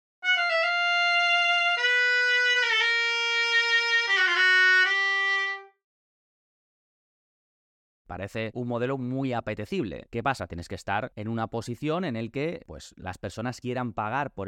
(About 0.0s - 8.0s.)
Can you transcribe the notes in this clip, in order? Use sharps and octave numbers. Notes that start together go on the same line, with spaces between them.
F#5
F5
E5
F5
B4
B4
A#4
A4
A#4
G4
F#4
F4
F#4
G4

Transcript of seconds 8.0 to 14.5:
Parece un modelo muy apetecible. ¿Qué pasa? Tienes que estar en una posición en el que pues las personas quieran pagar por